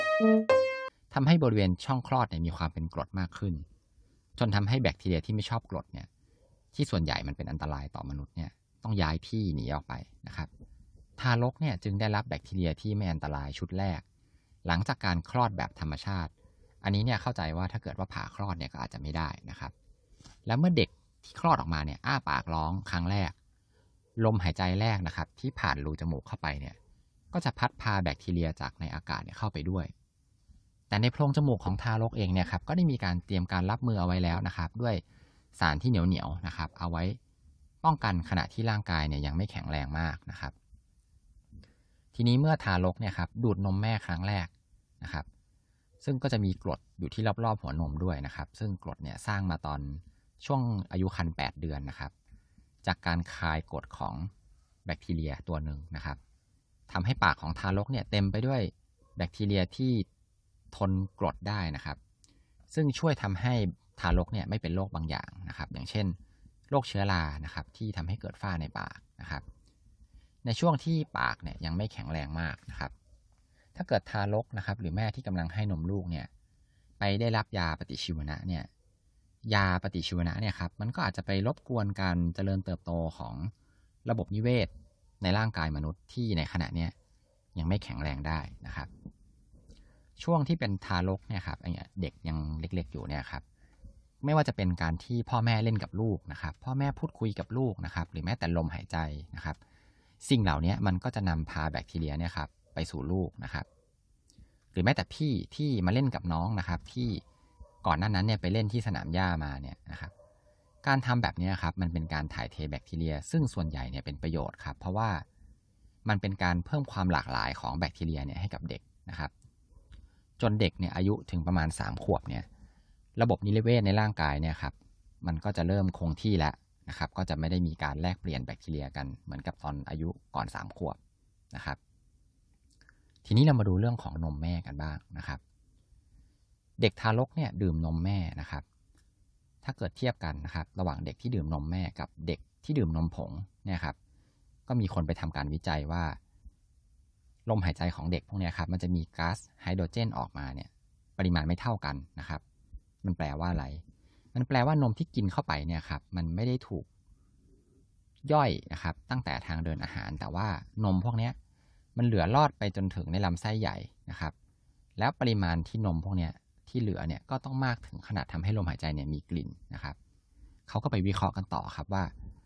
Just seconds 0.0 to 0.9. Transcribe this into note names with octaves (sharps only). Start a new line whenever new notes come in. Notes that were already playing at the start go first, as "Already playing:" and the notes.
Already playing: D#5
A3
C5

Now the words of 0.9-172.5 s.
ทำให้บริเวณช่องคลอดเนี่ยมีความเป็นกรดมากขึ้นจนทำให้แบคทีเรียที่ไม่ชอบกรดเนี่ยที่ส่วนใหญ่มันเป็นอันตรายต่อมนุษย์เนี่ยต้องย้ายที่หนีออกไปนะครับทารกเนี่ยจึงได้รับแบคทีเรียที่ไม่อันตรายชุดแรกหลังจากการคลอดแบบธรรมชาติอันนี้เนี่ยเข้าใจว่าถ้าเกิดว่าผ่าคลอดเนี่ยก็อาจจะไม่ได้นะครับแล้วเมื่อเด็กที่คลอดออกมาเนี่ยอ้าปากร้องครั้งแรกลมหายใจแรกนะครับ ที่ผ่านรูจมูกเข้าไปเนี่ยก็จะพัดพาแบคทีเรียจากในอากาศเนี่ยเข้าไปด้วยแต่ในโพรงจมูกของทารกเองเนี่ยครับก็ได้มีการเตรียมการรับมือเอาไว้แล้วนะครับ ด้วยสารที่เหนียวเหนียวนะครับ เอาไว้ป้องกันขณะที่ร่างกายเนี่ยยังไม่แข็งแรงมากนะครับทีนี้เมื่อทารกเนี่ยครับดูดนมแม่ครั้งแรกนะครับซึ่งก็จะมีกรดอยู่ที่รอบๆหัวนมด้วยนะครับ ซึ่งกรดเนี่ยสร้างมาตอน ช่วงอายุครรภ์8เดือนนะครับ จากการคายกรดของแบคทีเรียตัวหนึ่งนะครับทำให้ปากของทารกเนี่ยเต็มไปด้วยแบคทีเรียที่ทนกรดได้นะครับซึ่งช่วยทำให้ทารกเนี่ยไม่เป็นโรคบางอย่างนะครับ อย่างเช่นโรคเชื้อรานะครับที่ทำให้เกิดฝ้าในปากนะครับในช่วงที่ปากเนี่ยยังไม่แข็งแรงมากนะครับถ้าเกิดทารกนะครับ หรือแม่ที่กำลังให้นมลูกเนี่ยไปได้รับยาปฏิชีวนะเนี่ยยาปฏิชีวนะเนี่ยครับมันก็อาจจะไปรบกวนการเจริญเติบโตของระบบนิเวศในร่างกายมนุษย์ที่ในขณะเนี้ยยังไม่แข็งแรงได้นะครับช่วงที่เป็นทารกเนี่ยครับเด็กยังเล็กๆอยู่เนี่ยครับไม่ว่าจะเป็นการที่พ่อแม่เล่นกับลูกนะครับ พ่อแม่พูดคุยกับลูกนะครับ หรือแม้แต่ลมหายใจนะครับสิ่งเหล่านี้มันก็จะนำพาแบคทีเรียเนี่ยครับไปสู่ลูกนะครับหรือแม้แต่พี่ที่มาเล่นกับน้องนะครับ ที่ก่อนหน้านั้นเนี่ยไปเล่นที่สนามหญ้ามาเนี่ยนะครับการทำแบบนี้ครับมันเป็นการถ่ายเทแบคทีเรีย ซึ่งส่วนใหญ่เนี่ยเป็นประโยชน์ครับ เพราะว่ามันเป็นการเพิ่มความหลากหลายของแบคทีเรียเนี่ยให้กับเด็กนะครับ จนเด็กเนี่ยอายุถึงประมาณ 3 ขวบเนี่ย ระบบนิเวศในร่างกายเนี่ยครับมันก็จะเริ่มคงที่แล้วนะครับก็จะไม่ได้มีการแลกเปลี่ยนแบคทีเรียกันเหมือนกับตอนอายุก่อนสามขวบนะครับทีนี้เรามาดูเรื่องของนมแม่กันบ้างนะครับเด็กทารกเนี่ยดื่มนมแม่นะครับถ้าเกิดเทียบกันนะครับ ระหว่างเด็กที่ดื่มนมแม่กับเด็กที่ดื่มนมผงเนี่ยครับก็มีคนไปทำการวิจัยว่าลมหายใจของเด็กพวกนี้ครับมันจะมีก๊าซไฮโดรเจนออกมาเนี่ยปริมาณไม่เท่ากันนะครับมันแปลว่าอะไรมันแปลว่านมที่กินเข้าไปเนี่ยครับมันไม่ได้ถูกย่อยนะครับ ตั้งแต่ทางเดินอาหาร แต่ว่านมพวกนี้มันเหลือรอดไปจนถึงในลำไส้ใหญ่นะครับแล้วปริมาณที่นมพวกนี้ที่เหลือเนี่ยก็ต้องมากถึงขนาดทำให้ลมหายใจเนี่ยมีกลิ่นนะครับเขาก็ไปวิเคราะห์กันต่อครับว่า